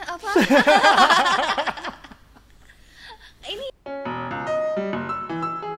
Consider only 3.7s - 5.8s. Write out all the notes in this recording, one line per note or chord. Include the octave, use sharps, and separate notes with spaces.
C#4
E1
C#2
D#5
G3
F#1
E6
E3
E6
G#4